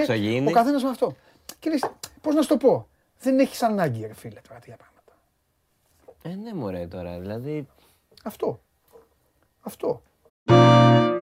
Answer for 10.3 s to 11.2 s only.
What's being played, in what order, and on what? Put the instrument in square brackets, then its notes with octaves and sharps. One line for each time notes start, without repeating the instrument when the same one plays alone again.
[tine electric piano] B2 C#4 [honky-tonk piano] F3 [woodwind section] A#3 D#4 [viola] D5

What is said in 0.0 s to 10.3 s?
εξωγήινης. Ο καθένας με αυτό. Και λες, πώς να σου το πω. Δεν έχεις ανάγκη, ρε φίλε, τώρα τέτοια πράγματα. Ε, ναι, μωρέ τώρα. Δηλαδή. Αυτό. Αυτό.